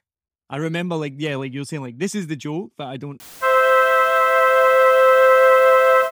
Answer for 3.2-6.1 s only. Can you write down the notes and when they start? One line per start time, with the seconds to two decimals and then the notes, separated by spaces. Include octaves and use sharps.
3.42 C5 E5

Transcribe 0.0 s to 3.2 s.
I remember, like, yeah, like you're saying, like, this is the joke, but I don't